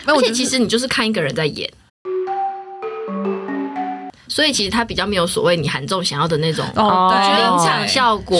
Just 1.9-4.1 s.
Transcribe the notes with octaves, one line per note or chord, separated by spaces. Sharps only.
F#4
G5
A4
G3
G4
C#4
F#5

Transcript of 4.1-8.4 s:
所以其实他比较没有所谓你韩综想要的那种哦，临场效果。